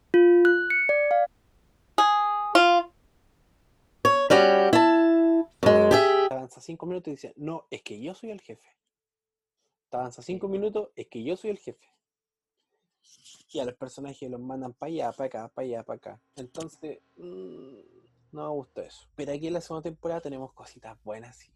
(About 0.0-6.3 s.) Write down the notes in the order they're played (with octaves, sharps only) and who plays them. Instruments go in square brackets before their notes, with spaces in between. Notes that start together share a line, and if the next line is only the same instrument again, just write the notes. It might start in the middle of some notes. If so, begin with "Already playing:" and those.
[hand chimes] F4
F#6
C#7
D5
F5
[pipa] G#4
F4
[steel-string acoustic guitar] C#5
G3 C#4 F#4 G4
E4 A5
F#2 G#3
G4 G#4 E5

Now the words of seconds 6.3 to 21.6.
avanza cinco minutos y dice, no, es que yo soy el jefe. Te avanza cinco minutos, es que yo soy el jefe. Y a los personajes los mandan para allá, para acá, para allá, para acá. Entonces, mm, no me gusta eso. Pero aquí en la segunda temporada tenemos cositas buenas,